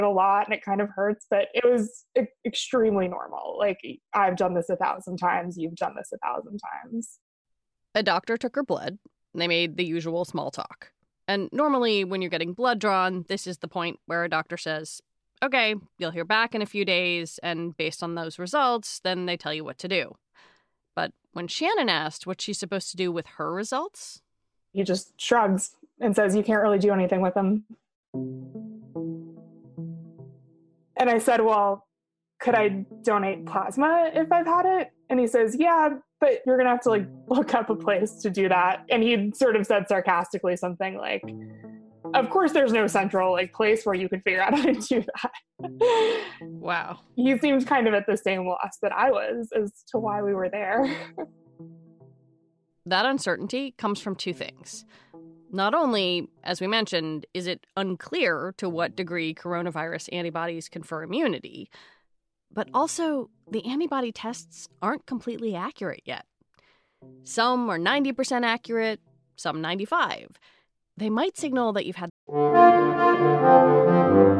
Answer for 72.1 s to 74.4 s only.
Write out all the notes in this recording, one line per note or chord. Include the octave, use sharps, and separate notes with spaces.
D3
A#3 F4
D3
A#3 F4
D3
F3 C4
D3
F3 C4
G2